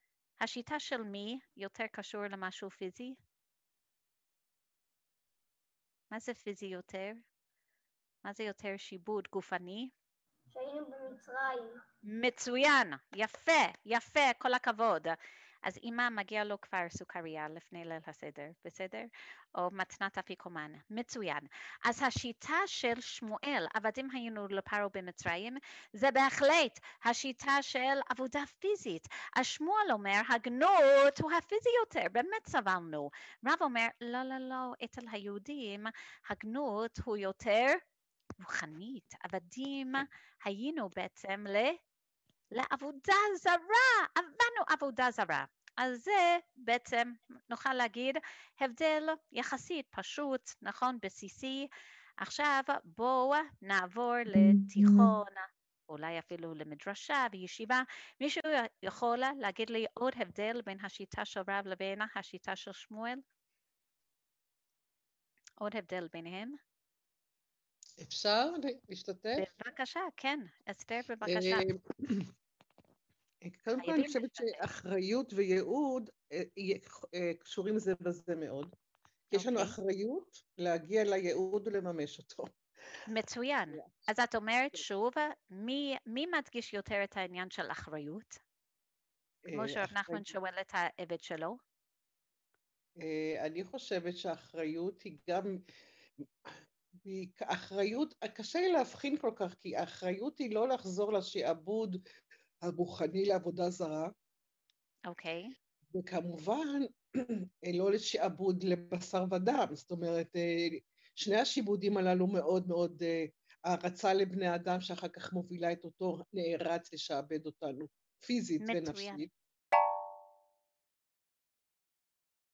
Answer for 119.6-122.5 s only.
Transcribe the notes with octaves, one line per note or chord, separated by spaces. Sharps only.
D5 F5 G5 A5 A#5 C#6